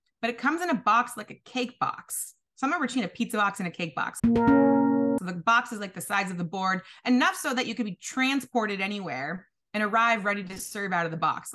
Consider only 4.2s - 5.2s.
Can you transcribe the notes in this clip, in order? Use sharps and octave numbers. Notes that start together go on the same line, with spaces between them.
A#3
A#4
C#4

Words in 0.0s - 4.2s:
but it comes in a box like a cake box. Somewhere between a pizza box and a cake box.